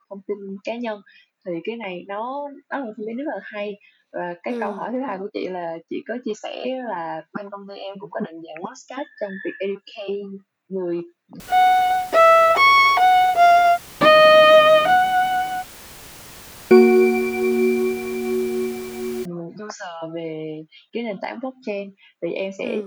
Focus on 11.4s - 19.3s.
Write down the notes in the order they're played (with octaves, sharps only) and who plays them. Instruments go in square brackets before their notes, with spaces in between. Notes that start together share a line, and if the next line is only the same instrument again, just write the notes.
[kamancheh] F#5
E5
C#6
F#5
F5
[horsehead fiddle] D#5
F#5
[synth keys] A#3 F#4 D7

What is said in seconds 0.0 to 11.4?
thông tin cá nhân. Thì cái này nó nó là một tin rất là hay. Và cái ừ. câu hỏi thứ hai của chị là chị có chia sẻ là bên công ty em cũng có định dạng podcast trong việc educate người